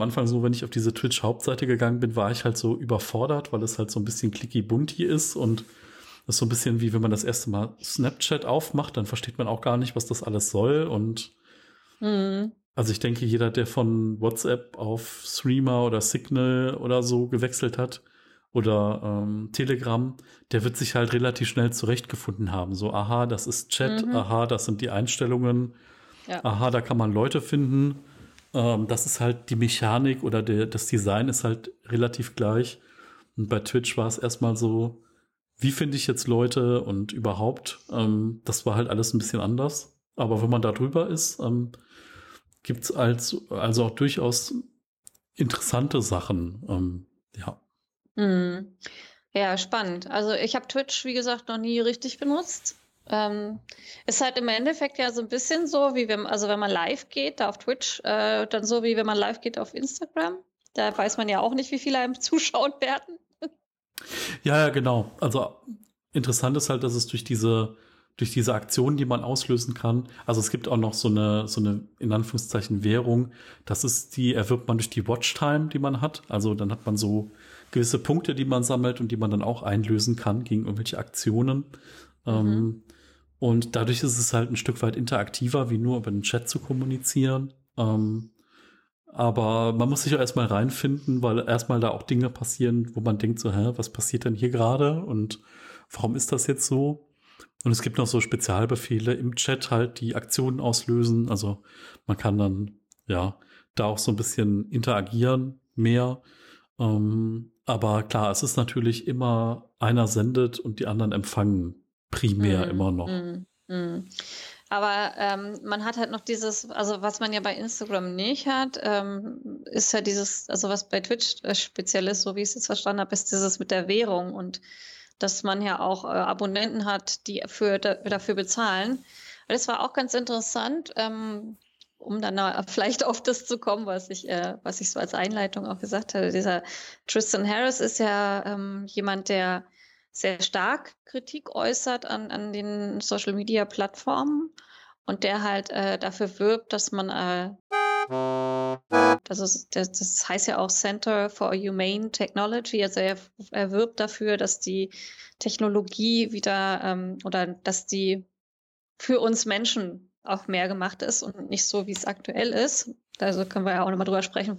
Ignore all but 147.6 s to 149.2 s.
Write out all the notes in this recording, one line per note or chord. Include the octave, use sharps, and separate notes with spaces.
G#4 G5
C3
A2 A#3 B3 E4 B4 G#5